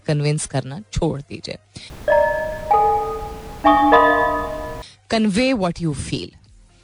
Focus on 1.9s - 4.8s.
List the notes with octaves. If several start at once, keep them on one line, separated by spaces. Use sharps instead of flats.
D5 D#5 A#5
A4 G#5
D4 E5 G#5 C#6 D#6
A#4 D#5 F5 B5 C6 D#6